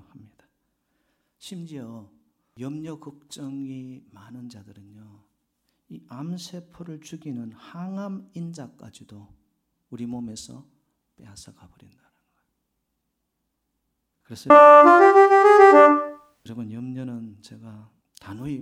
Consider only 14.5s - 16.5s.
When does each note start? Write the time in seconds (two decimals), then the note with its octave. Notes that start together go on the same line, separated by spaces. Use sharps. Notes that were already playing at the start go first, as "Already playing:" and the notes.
Already playing: D4
14.85 F4
15.00 G4
15.14 G4
15.29 G4
15.44 G#4
15.58 G4
15.72 D4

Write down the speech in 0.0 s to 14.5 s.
합니다. 심지어 염려 걱정이 많은 자들은요, 이 암세포를 죽이는 항암 인자까지도 우리 몸에서 빼앗아 가 버린다는 거예요. 그래서